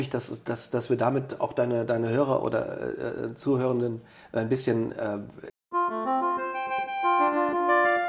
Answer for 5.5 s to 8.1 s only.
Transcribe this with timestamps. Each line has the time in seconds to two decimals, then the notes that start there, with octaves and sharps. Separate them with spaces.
5.73 F4
5.89 A3
6.05 C4
6.21 F4
6.38 C5
6.54 G5
6.70 G5
6.87 G5
7.04 F4
7.20 D4
7.36 F4
7.52 F4
7.68 D5
7.85 F5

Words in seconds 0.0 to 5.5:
ich, dass, dass, dass wir damit auch deine, deine Hörer oder äh, Zuhörenden ein bisschen äh,